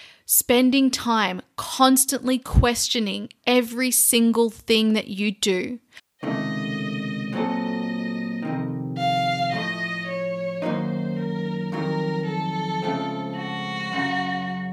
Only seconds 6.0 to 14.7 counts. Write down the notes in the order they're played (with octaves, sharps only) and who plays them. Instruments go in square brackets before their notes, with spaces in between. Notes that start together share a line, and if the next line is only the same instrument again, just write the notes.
[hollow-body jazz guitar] C#2 C3 D#3 A3 [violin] D#5
[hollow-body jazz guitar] A#2 F#3 C4 F#4 A4 [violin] D#5
[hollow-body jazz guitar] F2 C3 D#3
[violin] F5
[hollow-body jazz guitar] A2 F3 A3 [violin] D#5
[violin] C#5
[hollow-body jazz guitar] F#2 D#3 F#3 A#3 D#4 [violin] C5
[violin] A#4
[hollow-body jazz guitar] F2 D#3 F#3 [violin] A#4
[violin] A4
[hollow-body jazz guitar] C#2 C#3 F3 A3 C4
[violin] F#4
[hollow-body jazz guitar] F#2 C#3 F#3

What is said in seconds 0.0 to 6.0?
spending time constantly questioning every single thing that you do,